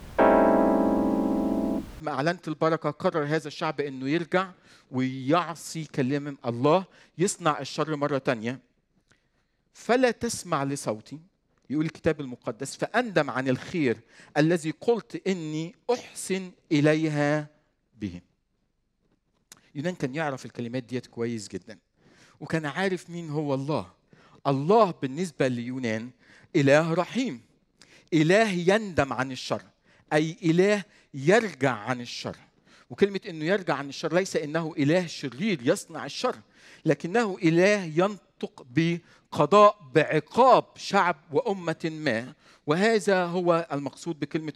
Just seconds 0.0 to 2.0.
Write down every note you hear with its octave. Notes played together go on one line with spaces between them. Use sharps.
G3 A3 C4 C#4 D#4 E4